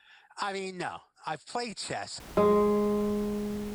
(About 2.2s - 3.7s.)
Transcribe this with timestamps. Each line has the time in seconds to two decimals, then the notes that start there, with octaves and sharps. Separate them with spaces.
2.37 G#3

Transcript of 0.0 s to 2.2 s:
I mean, no. I've played chess.